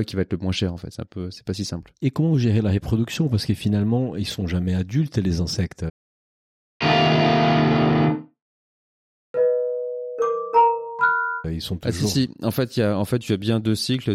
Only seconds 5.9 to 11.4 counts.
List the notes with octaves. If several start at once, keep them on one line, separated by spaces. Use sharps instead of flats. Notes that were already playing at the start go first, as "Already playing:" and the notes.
C3 D#3 A3 A#3 F4
B4 D#5
A#4 D6
A#4 A#5
B5 F6 F#6